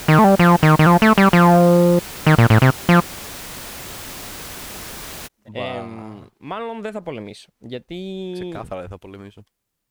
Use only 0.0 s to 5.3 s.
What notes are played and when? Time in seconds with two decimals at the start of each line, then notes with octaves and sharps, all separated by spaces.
0.08 D#3
0.19 A3
0.24 G3
0.39 F3
0.63 D#3
0.79 D#3
0.86 F3
1.02 A3
1.18 G3
1.33 F3
2.27 D#3
2.38 A#2
2.50 A2
2.62 C3
2.89 F3